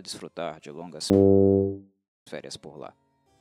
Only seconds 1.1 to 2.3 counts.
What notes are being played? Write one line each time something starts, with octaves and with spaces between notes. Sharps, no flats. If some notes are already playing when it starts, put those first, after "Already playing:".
Already playing: G2